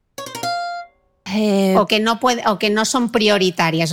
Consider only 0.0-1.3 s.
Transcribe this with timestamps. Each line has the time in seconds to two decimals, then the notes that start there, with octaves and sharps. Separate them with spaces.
0.18 C#5
0.26 C5
0.35 A#4
0.43 F5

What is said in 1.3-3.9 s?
Eh, o, que no puede, o que no son prioritarias.